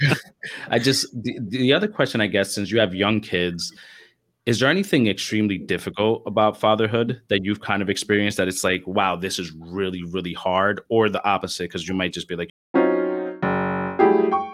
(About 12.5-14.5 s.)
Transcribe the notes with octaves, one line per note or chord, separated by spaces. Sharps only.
F#3 C4 C#4 D#4 F4
F#1
F#3 G3 A3 E4 G4 G#4
G5 C#6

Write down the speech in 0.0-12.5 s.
I just the, the other question, I guess, since you have young kids, is there anything extremely difficult about fatherhood that you've kind of experienced that it's like wow this is really really hard or the opposite because you might just be like